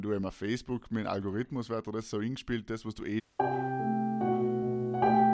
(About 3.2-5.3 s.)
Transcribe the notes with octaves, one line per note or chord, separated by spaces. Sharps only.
C3 G4 G5
A3
B2 F#4 F#5
B2
F#5
A3 G4 G5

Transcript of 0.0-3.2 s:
du eben auf Facebook mit dem Algorithmus wird das so eingespielt, das, was du eh